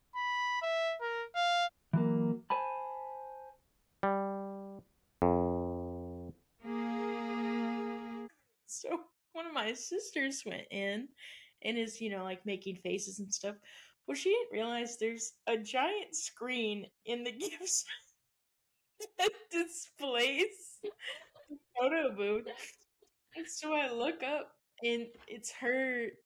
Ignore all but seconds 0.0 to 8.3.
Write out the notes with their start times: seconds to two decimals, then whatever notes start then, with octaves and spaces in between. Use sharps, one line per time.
0.15 B5
0.62 E5
1.01 A#4
1.35 F5
1.93 E3 F#3 A#3
2.50 C5 G#5 A5 B5
4.03 G3
5.22 F2
6.65 A#3 G#4